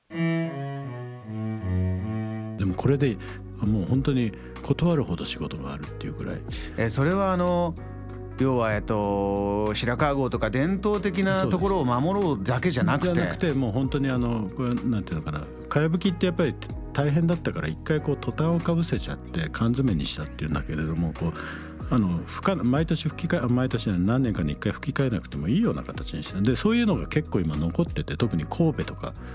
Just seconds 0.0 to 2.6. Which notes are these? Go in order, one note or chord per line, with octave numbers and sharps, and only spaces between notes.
E3
C#3
B2
A2
F#2
A2